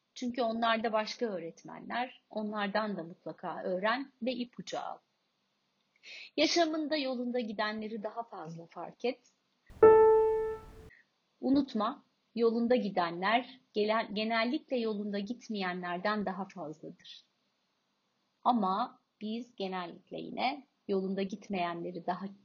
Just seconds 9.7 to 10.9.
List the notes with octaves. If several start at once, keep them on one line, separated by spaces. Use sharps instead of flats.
A4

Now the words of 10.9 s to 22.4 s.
Unutma, yolunda gidenler genellikle yolunda gitmeyenlerden daha fazladır. Ama biz genellikle yine yolunda gitmeyenleri daha